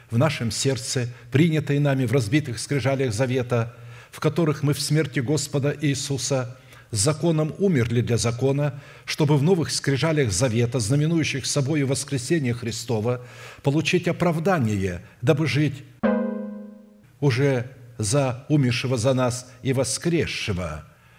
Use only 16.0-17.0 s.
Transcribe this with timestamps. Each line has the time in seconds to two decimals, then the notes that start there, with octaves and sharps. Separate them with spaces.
16.03 G#3 A#3 B4 C5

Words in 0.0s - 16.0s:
в нашем сердце, принятое нами в разбитых скрижалях завета, в которых мы в смерти Господа Иисуса законом умерли для закона, чтобы в новых скрижалях завета, знаменующих собою воскресение Христова, получить оправдание, дабы жить